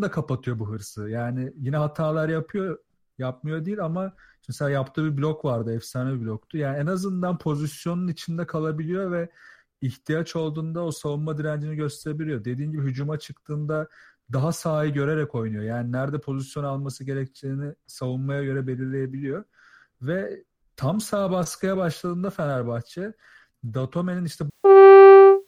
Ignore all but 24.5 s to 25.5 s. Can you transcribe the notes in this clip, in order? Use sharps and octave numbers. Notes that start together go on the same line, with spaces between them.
G4